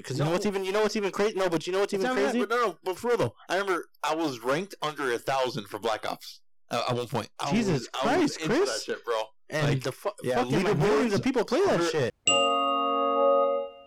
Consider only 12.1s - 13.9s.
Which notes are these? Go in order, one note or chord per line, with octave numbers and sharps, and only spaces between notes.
A#3 C#4 F5 D#6 F7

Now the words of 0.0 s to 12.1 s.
Because you know what's even, you know what's even crazy? No, but you know what's even It's that, crazy? but no, no, but for real though, I remember I was ranked under a thousand for Black Ops uh, at one point. I Jesus was, I was Christ, into Chris. that shit, bro. And Like, the fu- yeah, fucking like, millions of people play that under, shit.